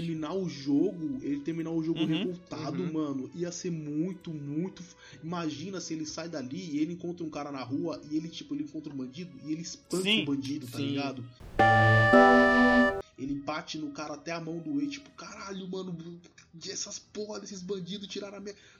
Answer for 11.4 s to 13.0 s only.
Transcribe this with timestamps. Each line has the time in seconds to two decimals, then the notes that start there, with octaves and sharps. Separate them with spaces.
11.59 A2 D5 F5 G5
12.13 G3 B3 B4 E5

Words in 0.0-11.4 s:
terminar o jogo, ele terminar o jogo Uhum, revoltado, uhum. mano, ia ser muito, muito. Imagina se ele sai dali e ele encontra um cara na rua e ele, tipo, ele encontra um bandido e ele espanca Sim, o bandido, tá sim. ligado?